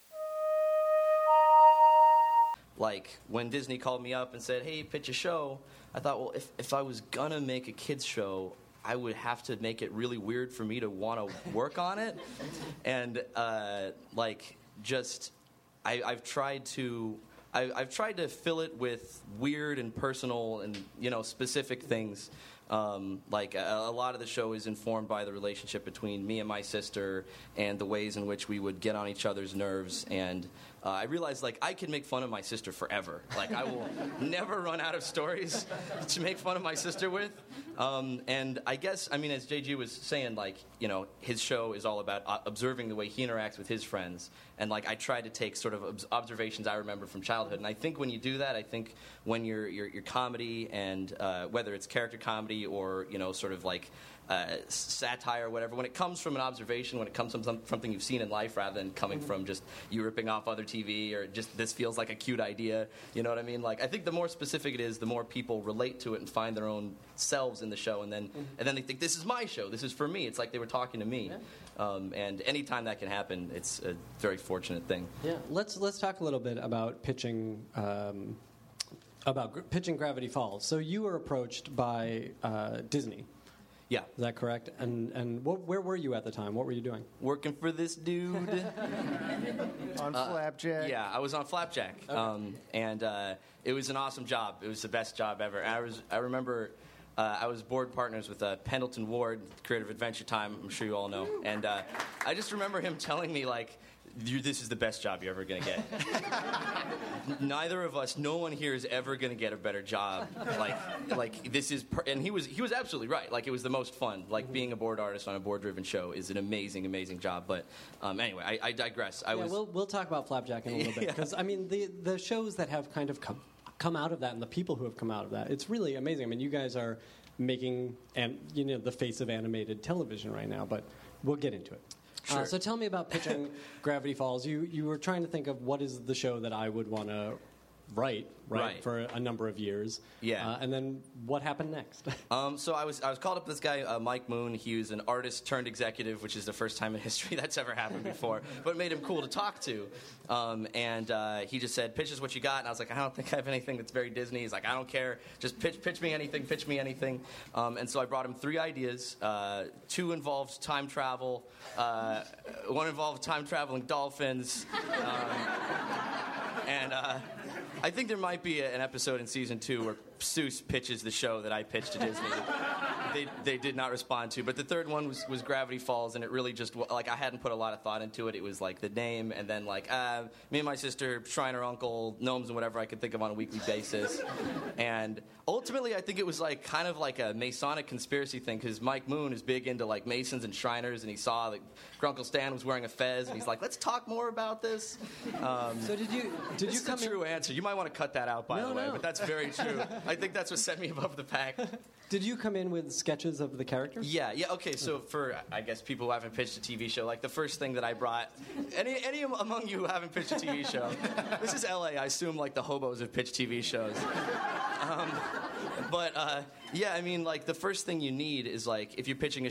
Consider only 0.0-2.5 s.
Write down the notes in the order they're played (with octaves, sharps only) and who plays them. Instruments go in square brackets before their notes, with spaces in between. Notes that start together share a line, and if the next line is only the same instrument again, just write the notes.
[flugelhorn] D#5
[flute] A#5